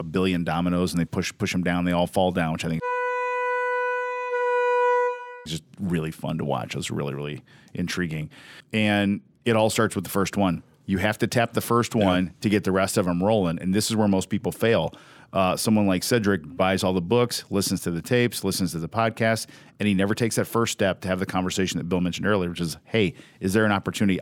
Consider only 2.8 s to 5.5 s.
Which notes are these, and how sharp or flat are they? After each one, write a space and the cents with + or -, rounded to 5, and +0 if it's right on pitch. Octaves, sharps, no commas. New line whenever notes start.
B4 +5
B4 -10